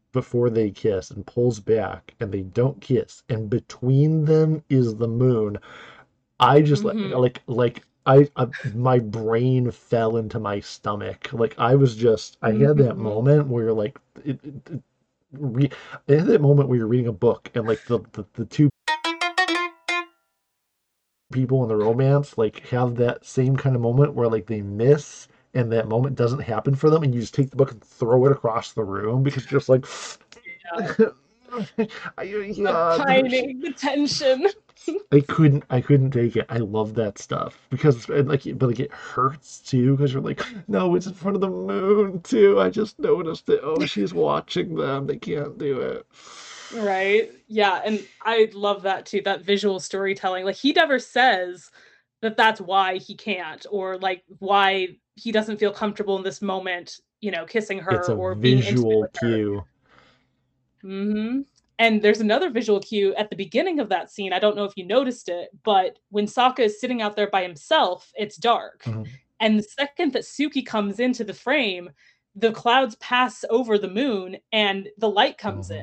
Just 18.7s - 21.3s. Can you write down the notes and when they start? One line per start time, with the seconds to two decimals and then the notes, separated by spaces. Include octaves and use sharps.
18.88 D#4
19.04 E4
19.21 F4
19.38 F#4
19.48 E4
19.55 F4
19.88 F4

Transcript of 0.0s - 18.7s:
before they kiss and pulls back, and they don't kiss, and between them is the moon, I just Mhm. like like like. I, I my brain fell into my stomach. Like I was just I had that Mhm. moment where like it, it, re, I had that moment where you're reading a book and like the, the the two